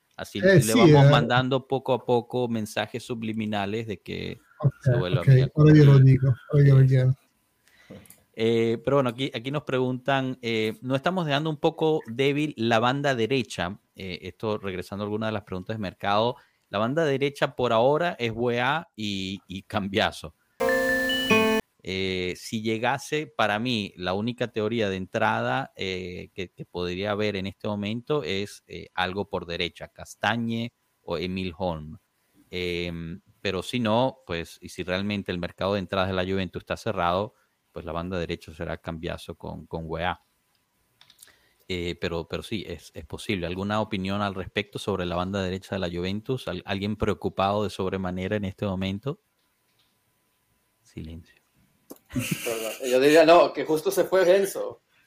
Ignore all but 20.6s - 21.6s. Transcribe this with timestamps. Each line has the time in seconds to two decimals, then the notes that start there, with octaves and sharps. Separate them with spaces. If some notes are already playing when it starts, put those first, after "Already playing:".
Already playing: A#3 C4
20.69 A6
20.89 A6
21.09 F#7
21.30 A3 D#7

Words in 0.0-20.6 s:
Así Eh, le sí, vamos eh. mandando poco a poco mensajes subliminales de que se Ok, vuelva ok, amiga con ahora yo lo Juve. digo, ahora yo lo quiero. Eh, pero bueno, aquí, aquí nos preguntan, eh, no estamos dejando un poco débil la banda derecha. Eh, esto regresando a algunas de las preguntas de mercado. La banda derecha por ahora es UEA y, y Cambiazo.